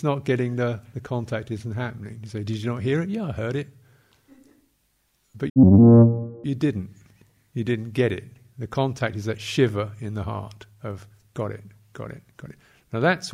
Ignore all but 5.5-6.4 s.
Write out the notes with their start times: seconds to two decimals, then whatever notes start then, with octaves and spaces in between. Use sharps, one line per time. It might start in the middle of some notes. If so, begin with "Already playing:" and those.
5.56 C3
5.63 F#2
5.71 G2
5.78 A#2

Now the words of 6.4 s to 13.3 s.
you didn't. You didn't get it. The contact is that shiver in the heart of got it, got it, got it. Now that's